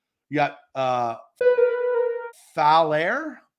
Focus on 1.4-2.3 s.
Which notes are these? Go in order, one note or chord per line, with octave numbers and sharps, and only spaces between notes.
B4
A#4
B4
A#4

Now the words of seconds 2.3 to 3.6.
Fowler